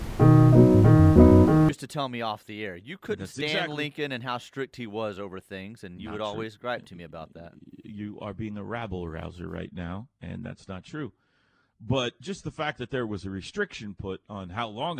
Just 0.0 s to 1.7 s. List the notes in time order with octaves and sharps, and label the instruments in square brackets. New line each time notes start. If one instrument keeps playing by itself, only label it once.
[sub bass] B2 [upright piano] D#3
[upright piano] F#3 B3 D#4
[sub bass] G#2
[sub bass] A#2 [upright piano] D#3
[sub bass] F#2
[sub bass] E2 [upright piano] F#3 B3 D#4
[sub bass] F#2
[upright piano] D#3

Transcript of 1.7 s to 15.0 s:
used to tell me off the air. You couldn't stand exactly- Lincoln and how strict he was over things, and you would true. always gripe to me about that. You are being a rabble rouser right now, and that's not true. But just the fact that there was a restriction put on how long